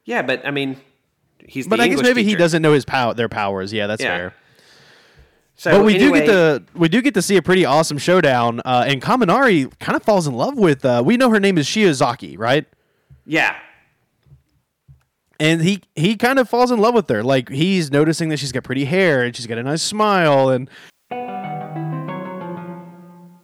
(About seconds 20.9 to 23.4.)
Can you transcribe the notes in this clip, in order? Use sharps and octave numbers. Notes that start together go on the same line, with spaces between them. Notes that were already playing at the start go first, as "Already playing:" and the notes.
B3 F#5
G3 F#5
D#3 F#5
D#3
E4
C4
F#3 C#5
F#3
F3
F3